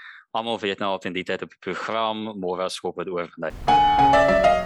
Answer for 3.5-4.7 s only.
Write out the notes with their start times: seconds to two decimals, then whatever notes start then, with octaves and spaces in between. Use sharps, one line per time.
3.67 D2 F#5 G#5
3.98 C#3 F#5 G#5
4.13 D5 E5
4.28 F#3 D5 E5
4.44 D#5 F5